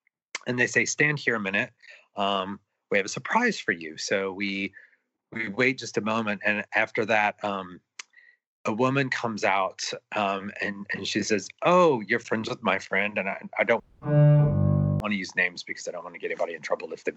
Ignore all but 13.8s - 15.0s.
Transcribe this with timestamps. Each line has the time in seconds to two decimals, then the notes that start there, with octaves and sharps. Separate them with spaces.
14.04 D3
14.44 G1